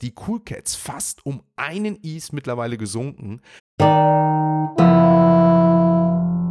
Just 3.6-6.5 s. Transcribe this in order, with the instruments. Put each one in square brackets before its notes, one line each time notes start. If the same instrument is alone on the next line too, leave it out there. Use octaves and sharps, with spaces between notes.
[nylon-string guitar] D#3 D5
[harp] F#1 F3 E6 [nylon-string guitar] B3 [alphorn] E4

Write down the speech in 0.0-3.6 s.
Die Cool Cats fast um einen East mittlerweile gesunken.